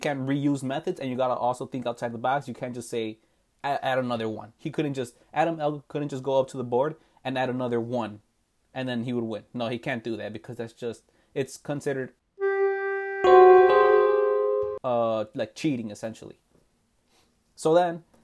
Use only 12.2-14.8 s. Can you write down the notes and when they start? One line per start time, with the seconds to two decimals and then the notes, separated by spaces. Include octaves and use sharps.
12.40 G4
13.24 F#4 C5
13.69 G#4 C5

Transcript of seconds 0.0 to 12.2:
can't reuse methods, and you gotta also think outside the box. You can't just say add, another one. He couldn't just Adam couldn't just go up to the board and add another one, and then he would win. No, he can't do that because that's just it's considered